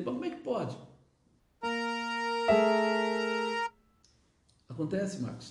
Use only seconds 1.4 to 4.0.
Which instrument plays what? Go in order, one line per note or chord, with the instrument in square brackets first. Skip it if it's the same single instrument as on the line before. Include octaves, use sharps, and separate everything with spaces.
[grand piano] A#3 [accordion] A#4 A#5
[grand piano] A3 G#4 E5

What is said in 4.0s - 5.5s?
Acontece, Marcos,